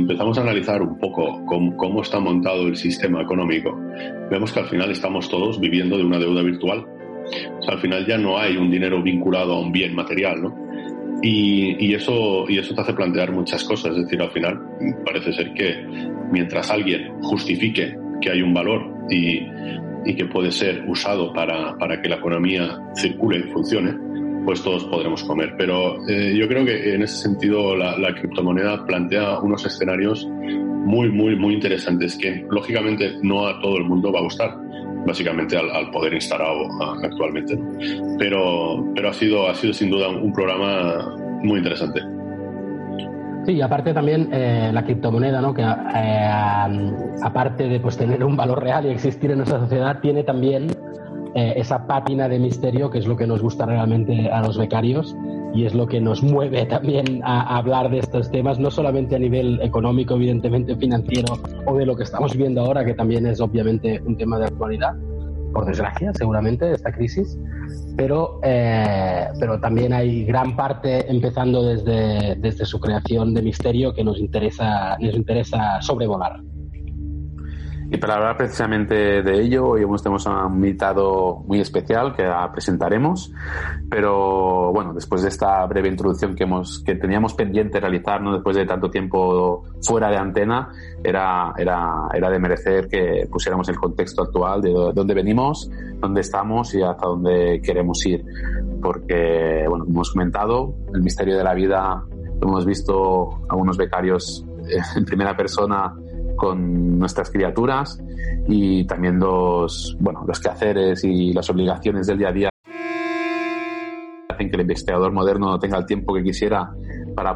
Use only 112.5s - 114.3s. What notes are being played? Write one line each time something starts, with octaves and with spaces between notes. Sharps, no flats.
E4 F4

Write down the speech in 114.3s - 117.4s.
hacen que el investigador moderno no tenga el tiempo que quisiera para